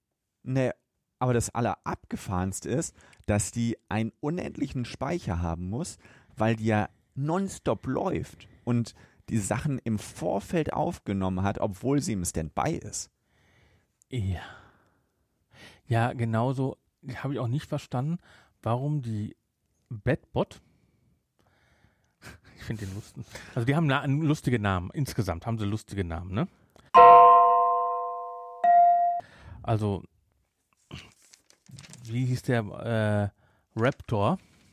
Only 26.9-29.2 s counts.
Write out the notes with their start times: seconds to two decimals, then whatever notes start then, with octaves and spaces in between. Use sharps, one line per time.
26.95 B4 F5 A#5 C6
28.64 F5